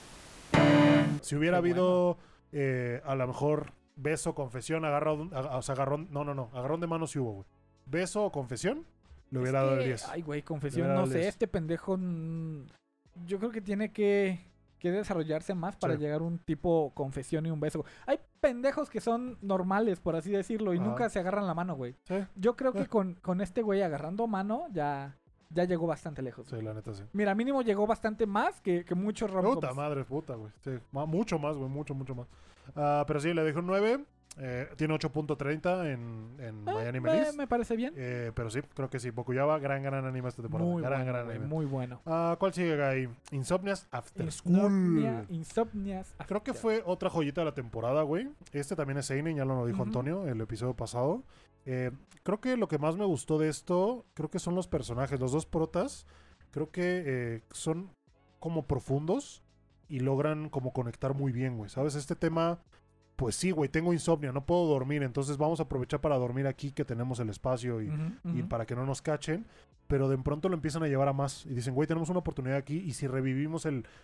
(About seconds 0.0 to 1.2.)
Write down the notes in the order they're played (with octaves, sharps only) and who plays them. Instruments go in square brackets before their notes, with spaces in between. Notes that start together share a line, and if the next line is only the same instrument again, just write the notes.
[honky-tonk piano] A1 A2 E4 [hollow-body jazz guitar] D3 [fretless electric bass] E3 A3 [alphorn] D4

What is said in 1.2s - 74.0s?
Si hubiera Qué habido eh, a lo mejor beso, confesión, agarrón, ag- o sea, agarrón, no, no, no, agarrón de mano sí hubo, güey. Beso o confesión, le hubiera dado el que, 10. Ay, güey, confesión, no sé, 10. este pendejo mm, yo creo que tiene que, que desarrollarse más para Sí. llegar a un tipo confesión y un beso. Hay pendejos que son normales, por así decirlo, y nunca se agarran la mano, güey. Sí, Yo creo que con, con este güey agarrando mano ya, ya llegó bastante lejos. sí, la neta sí. Mira, mínimo llegó bastante más que, que muchos romcoms. Puta madre, puta, güey. Sí, mucho más, güey, mucho, mucho más. Ah, pero sí, le dejé un 9. Eh, tiene 8.30 en, en Eh, Miami me, Melis. me parece bien. Eh, pero sí, creo que sí. Bokuyaba, gran, gran anime esta temporada. Muy gran, bueno, gran anime. muy bueno. Ah, ¿Cuál sigue, Guy? Insomnias After Insomnia, School. Insomnias. Creo que After. fue otra joyita de la temporada, güey. Este también es Seinen, ya lo dijo Ujú. Antonio el episodio pasado. Eh, creo que lo que más me gustó de esto, creo que son los personajes, los dos protas. Creo que eh, son como profundos y logran como conectar muy bien, güey. ¿Sabes? Este tema, pues sí, güey, tengo insomnio, no puedo dormir, entonces vamos a aprovechar para dormir aquí que tenemos el espacio y, para que no nos cachen. Pero de pronto lo empiezan a llevar a más. Y dicen, güey, tenemos una oportunidad aquí. Y si revivimos el,